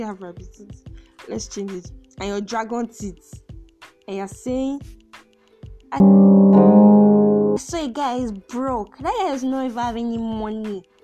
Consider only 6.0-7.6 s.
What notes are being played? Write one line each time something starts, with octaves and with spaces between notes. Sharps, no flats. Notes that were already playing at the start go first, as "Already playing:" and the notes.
Already playing: G2 D#3 G3 C4 C#4
G#2 D#3 G#3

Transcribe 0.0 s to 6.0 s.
have rabbit teeth. Let's change it. And your dragon teeth. And you're saying, I